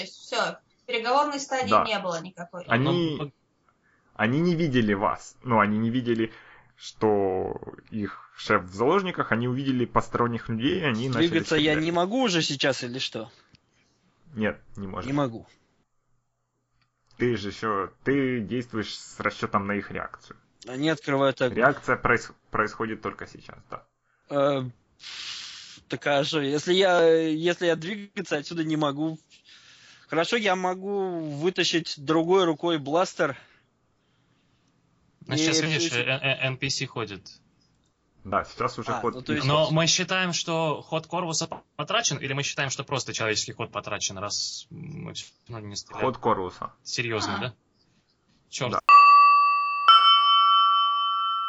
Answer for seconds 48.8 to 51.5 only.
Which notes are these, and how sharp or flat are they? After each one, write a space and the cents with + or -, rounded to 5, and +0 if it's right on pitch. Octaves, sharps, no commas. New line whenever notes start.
D6 -35
E6 +30